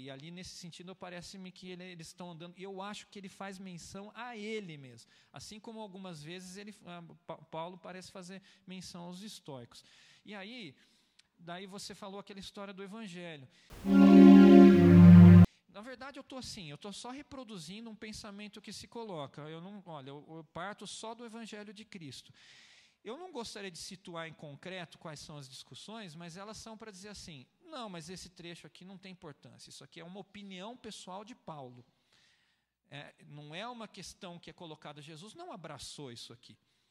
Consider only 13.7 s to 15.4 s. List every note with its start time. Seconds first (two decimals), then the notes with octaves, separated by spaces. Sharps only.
13.82 G3 C#4 F4
14.70 G2 F3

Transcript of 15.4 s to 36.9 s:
Na verdade, eu estou assim, eu estou só reproduzindo um pensamento que se coloca. Eu não, olha, eu, eu parto só do evangelho de Cristo. Eu não gostaria de situar em concreto quais são as discussões, mas elas são para dizer assim: não, mas esse trecho aqui não tem importância, isso aqui é uma opinião pessoal de Paulo. É, não é uma questão que é colocada, Jesus não abraçou isso aqui.